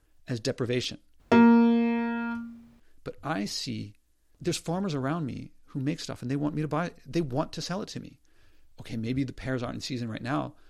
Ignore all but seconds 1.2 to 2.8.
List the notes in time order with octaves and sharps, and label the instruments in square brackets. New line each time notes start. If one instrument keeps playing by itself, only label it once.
[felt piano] A#3